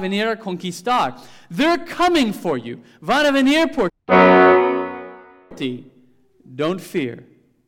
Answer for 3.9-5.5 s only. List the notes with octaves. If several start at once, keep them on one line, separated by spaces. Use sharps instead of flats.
F#2 F#3 B3